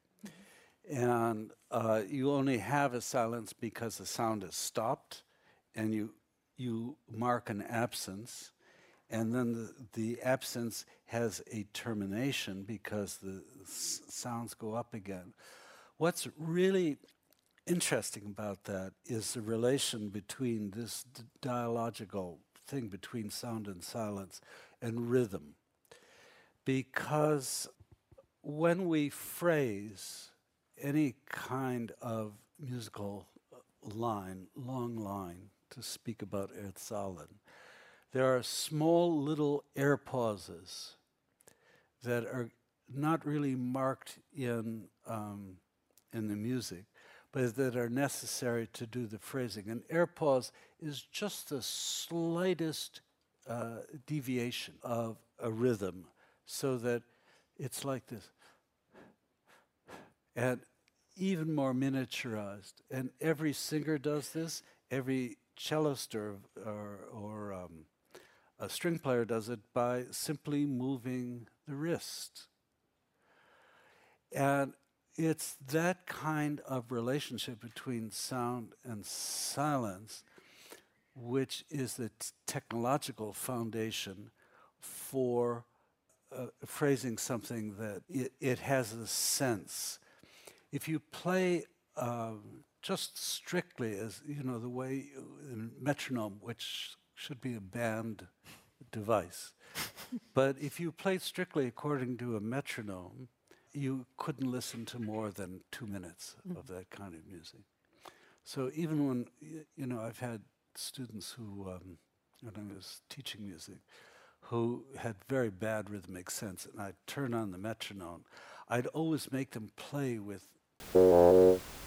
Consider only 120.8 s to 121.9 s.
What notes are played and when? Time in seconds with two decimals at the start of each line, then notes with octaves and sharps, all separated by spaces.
120.94 F#2
121.12 F2
121.31 F#2